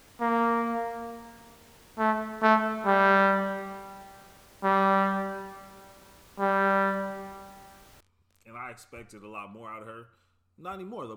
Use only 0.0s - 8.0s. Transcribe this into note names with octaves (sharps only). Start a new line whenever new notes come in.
A#3
A3
A3
G3
G3
G3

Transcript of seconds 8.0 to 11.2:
and I expected a lot more out of her. Not anymore though.